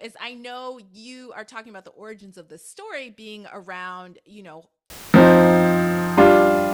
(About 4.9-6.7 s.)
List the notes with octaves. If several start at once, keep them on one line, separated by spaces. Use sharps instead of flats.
F3 C4 D#4
G3 D4 F4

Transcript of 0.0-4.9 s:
is I know you are talking about the origins of the story being around, you know,